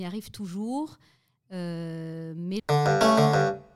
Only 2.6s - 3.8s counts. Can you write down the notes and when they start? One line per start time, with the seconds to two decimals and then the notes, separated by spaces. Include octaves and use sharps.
2.69 D3
2.86 G2
3.01 A3 C#4
3.18 D3
3.34 G2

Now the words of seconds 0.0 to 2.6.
y arrive toujours. Mais